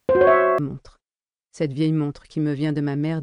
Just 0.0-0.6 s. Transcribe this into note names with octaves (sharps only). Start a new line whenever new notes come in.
C5
F#4
C#5
E5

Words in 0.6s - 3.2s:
montre. Cette vieille montre qui me vient de ma mère